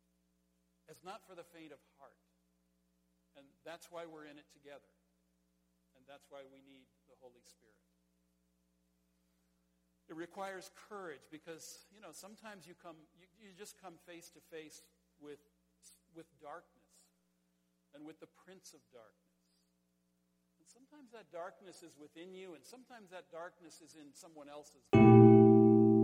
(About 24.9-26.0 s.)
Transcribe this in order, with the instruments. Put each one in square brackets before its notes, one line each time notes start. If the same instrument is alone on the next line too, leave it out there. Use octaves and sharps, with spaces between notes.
[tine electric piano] A#2 A3 E4 G4